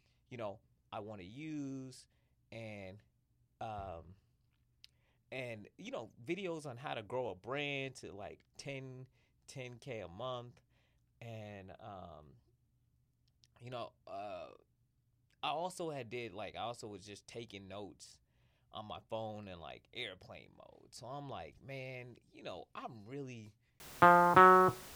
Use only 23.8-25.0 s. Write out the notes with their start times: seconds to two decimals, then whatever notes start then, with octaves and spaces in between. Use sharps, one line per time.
24.02 F3
24.36 F#3